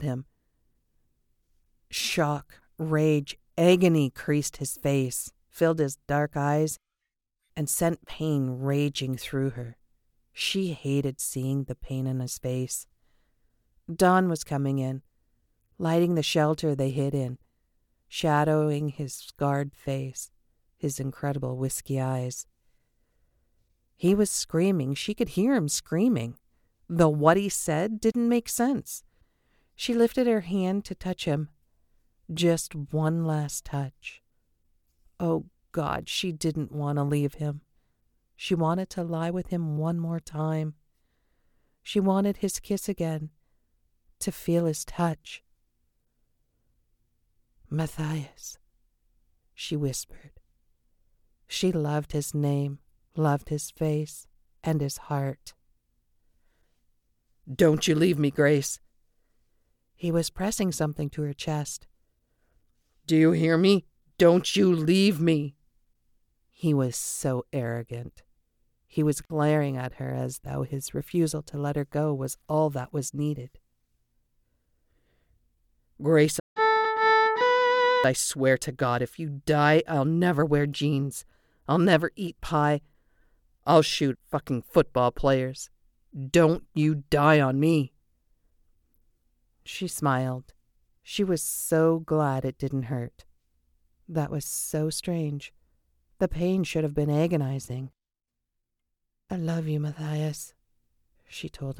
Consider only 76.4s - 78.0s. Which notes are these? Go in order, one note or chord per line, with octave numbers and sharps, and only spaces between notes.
A4
A4
B4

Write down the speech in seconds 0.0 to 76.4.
him. Shock, rage, agony creased his face, filled his dark eyes, and sent pain raging through her. She hated seeing the pain in his face. Dawn was coming in, lighting the shelter they hid in, shadowing his scarred face, his incredible whisky eyes. He was screaming. She could hear him screaming, though what he said didn't make sense. She lifted her hand to touch him. Just one last touch. Oh God, she didn't want to leave him. She wanted to lie with him one more time. She wanted his kiss again, to feel his touch. Matthias, she whispered. She loved his name, loved his face, and his heart. Don't you leave me, Grace. He was pressing something to her chest. Do you hear me? Don't you leave me. He was so arrogant. He was glaring at her as though his refusal to let her go was all that was needed. Grace,